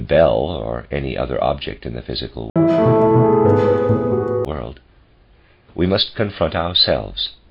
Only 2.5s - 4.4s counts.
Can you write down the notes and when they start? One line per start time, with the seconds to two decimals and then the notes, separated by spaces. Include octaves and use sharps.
2.56 E3 E4
2.78 A3
2.86 B2
3.01 E4
3.15 B2
3.23 G#4
3.45 G#2 B3
3.67 B3
3.89 A2 B3
4.12 F#4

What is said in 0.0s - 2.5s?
bell or any other object in the physical